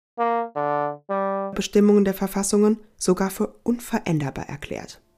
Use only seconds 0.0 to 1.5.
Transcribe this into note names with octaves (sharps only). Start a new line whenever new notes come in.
A#3
D3
G3